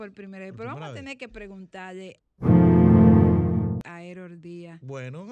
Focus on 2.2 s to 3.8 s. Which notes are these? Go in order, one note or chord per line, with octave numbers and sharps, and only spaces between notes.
F2 G#2 B2 D#3 F3 A3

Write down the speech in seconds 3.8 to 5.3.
a Eror Díaz. Bueno,